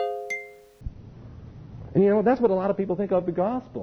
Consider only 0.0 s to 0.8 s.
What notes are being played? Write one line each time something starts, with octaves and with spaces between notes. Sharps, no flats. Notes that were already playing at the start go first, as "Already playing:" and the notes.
Already playing: G#4 C5 F5
C7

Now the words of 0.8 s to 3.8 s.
And you know, that's what a lot of people think of the gospel.